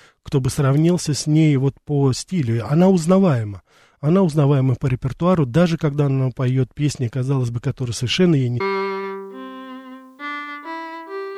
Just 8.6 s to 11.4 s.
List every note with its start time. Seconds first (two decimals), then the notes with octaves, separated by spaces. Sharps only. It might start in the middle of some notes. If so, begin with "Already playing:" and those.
Already playing: G3
9.32 C4
10.20 D4
10.64 E4
11.07 G4